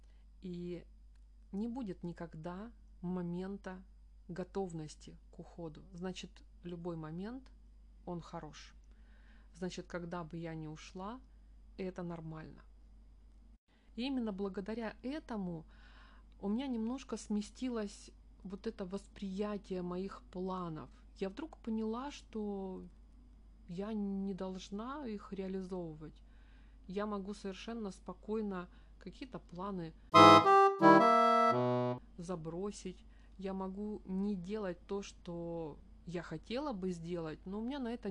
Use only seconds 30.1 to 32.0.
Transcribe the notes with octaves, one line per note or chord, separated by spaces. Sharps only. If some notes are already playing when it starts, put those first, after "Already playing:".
G#2 E3 E5 C6 D#6
G4
D#3 G3 E4
A#3 E5
B2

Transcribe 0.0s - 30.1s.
И не будет никогда момента готовности к уходу. Значит, любой момент, он хорош. Значит, когда бы я не ушла, это нормально. И именно благодаря этому у меня немножко сместилось вот это восприятие моих планов. Я вдруг поняла, что я не должна их реализовывать. Я могу совершенно спокойно какие-то планы